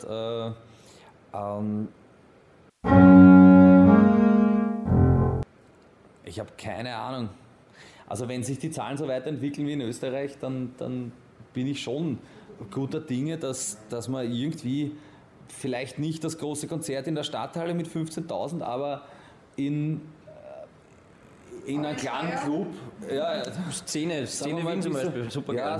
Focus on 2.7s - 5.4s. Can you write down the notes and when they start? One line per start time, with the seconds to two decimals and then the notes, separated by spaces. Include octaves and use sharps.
2.84 F#2 C#4
3.84 G#3 A#3
4.86 F1